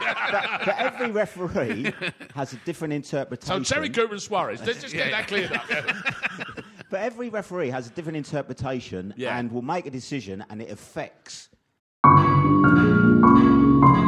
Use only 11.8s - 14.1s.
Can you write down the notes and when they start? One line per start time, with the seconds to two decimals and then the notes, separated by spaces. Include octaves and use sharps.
12.04 G1 C#6
12.24 G1
12.44 G2
12.64 A#1 F6
12.83 G#3
13.03 A#2
13.23 C#2 C#6
13.43 C#2
13.62 C#3
13.82 F1 C6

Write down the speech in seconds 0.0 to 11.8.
but, but every referee has a different interpretation. so interpretation. Terry Cooper and Suarez. Let's just get Yeah. that cleared up. But every referee has a different interpretation Yeah. and will make a decision, and it affects